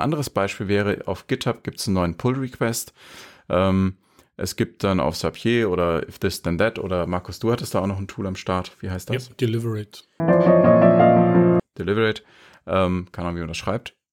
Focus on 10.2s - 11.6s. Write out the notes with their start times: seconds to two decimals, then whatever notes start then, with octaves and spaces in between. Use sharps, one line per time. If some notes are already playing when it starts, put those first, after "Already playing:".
Already playing: E3
10.28 F3 C5 D5
10.46 F3 C#5 D#5
10.64 A#2 C#5 D#5
10.81 F3 D5 E5
10.99 A#2 D#5 F5
11.16 F3
11.35 F3